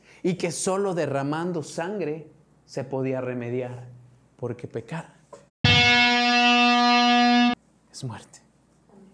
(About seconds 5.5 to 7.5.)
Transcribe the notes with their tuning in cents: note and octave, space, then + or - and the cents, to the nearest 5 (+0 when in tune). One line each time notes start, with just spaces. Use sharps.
B3 -35